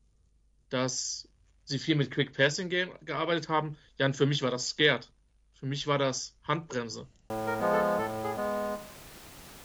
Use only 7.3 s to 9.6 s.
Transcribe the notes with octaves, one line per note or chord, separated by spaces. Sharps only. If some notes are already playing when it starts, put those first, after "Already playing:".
Already playing: A2
A#4
F3 G#3 B3
A4
A2 A4
G#4
G#3 B3